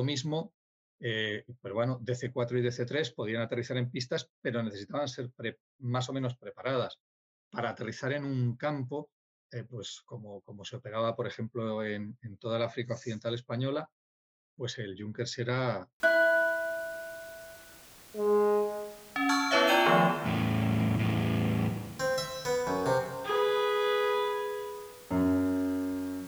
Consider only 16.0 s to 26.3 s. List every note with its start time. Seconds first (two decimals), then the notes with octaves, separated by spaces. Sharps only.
16.03 E4 F#6
18.15 G#3
19.16 C#4
19.29 A5 C#6 E6 F6 G#6
19.51 B3 E4 B4 C#5 E5 F5
19.67 F4 D5 G5 D#7 E7 G7
19.86 D#3 F3 A3 B3
20.26 E2 A2
20.99 E2 A2
22.00 C4
22.18 E5
22.45 B3
22.67 F#2
22.86 C3
23.25 G#4 B4
25.11 F#2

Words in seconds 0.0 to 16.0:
mismo, eh, pero bueno, DC-4 y DC-3 podían aterrizar en pistas, pero necesitaban ser más o menos preparadas. Para aterrizar en un campo, eh, pues como, como, se operaba, por ejemplo, en, toda la África Occidental Española, pues el Junkers era